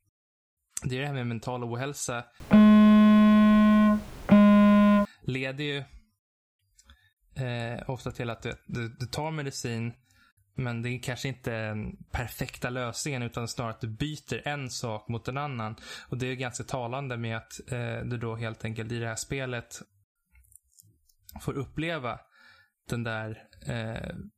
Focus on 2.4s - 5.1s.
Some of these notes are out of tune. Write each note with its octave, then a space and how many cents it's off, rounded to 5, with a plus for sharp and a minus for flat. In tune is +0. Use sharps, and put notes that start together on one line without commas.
G#3 +35
G#3 -15